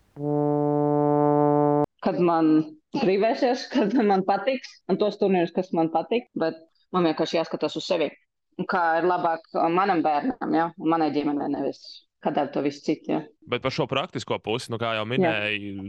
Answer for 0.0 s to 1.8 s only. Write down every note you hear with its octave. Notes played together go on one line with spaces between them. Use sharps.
D3